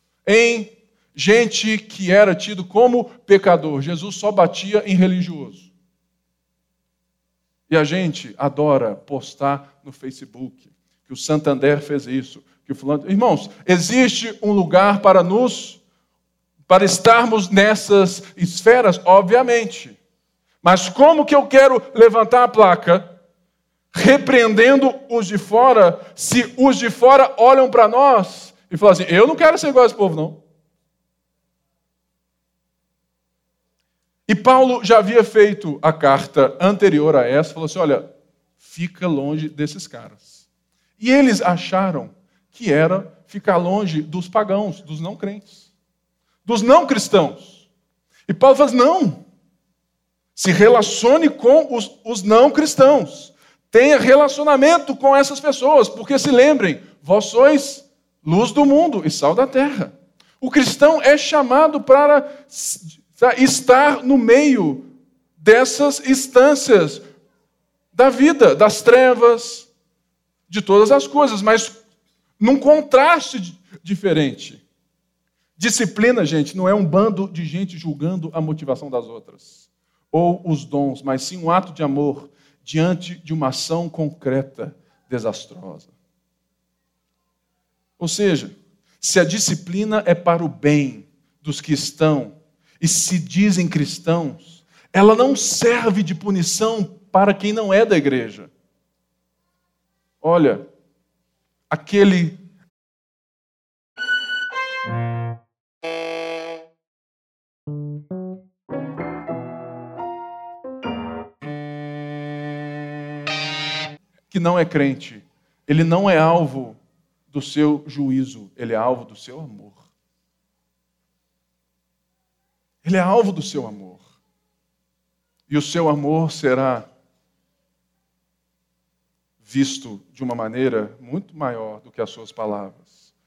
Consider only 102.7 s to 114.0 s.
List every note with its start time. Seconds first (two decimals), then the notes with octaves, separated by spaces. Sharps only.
104.00 F#6
104.54 C5
104.88 A#2
105.84 E3
107.67 D3
108.11 F#3
108.69 C3 D#3 B3 C#4
108.97 D2 E3 D4 C7
109.27 B2 E3 E5
109.97 F4 F5 A#5
110.64 C4
110.83 E2 G#2 A#3 F6 D7 F7
111.42 D3
113.28 D#5 G5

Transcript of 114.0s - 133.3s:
que não é crente, ele não é alvo do seu juízo, ele é alvo do seu amor. Ele é alvo do seu amor. E o seu amor será visto de uma maneira muito maior do que as suas palavras.